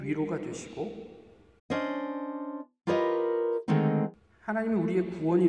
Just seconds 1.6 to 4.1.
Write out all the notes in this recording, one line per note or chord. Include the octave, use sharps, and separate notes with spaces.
C#4 D4 C5 C#5 D#5
F4 G4 A#4 B4 C#5 D#5
D3 D#3 G#3 A3 C4 D#4